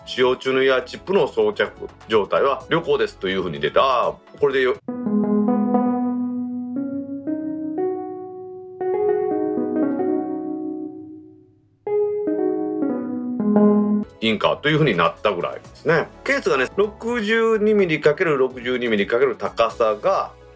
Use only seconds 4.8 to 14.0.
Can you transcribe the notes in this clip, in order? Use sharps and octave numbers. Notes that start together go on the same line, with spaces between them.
B3
G#3
G#3
B3
B3
C#4
D#4
F#4
F#4
G#4
F#4
D#4
B3
D#4
C#4
F#4
D#4
G#4
D#4
F#4
C#4
B3
G#3
G#3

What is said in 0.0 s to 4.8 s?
使用中のイヤーチップの装着状態は良好ですという風に出てああこれで